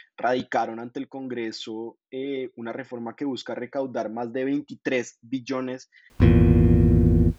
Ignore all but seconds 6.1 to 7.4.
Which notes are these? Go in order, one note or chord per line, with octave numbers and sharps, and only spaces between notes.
G#1 E2 A#2